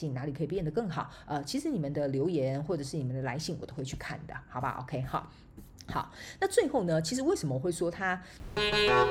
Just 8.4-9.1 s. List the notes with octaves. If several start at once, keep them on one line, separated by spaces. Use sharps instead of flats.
G#3
G#3
B2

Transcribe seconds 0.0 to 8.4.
哪里可以变得更好？呃，其实你们的留言或者是你们的来信，我都会去看的，好吧？OK，好，好。那最后呢，其实为什么会说他？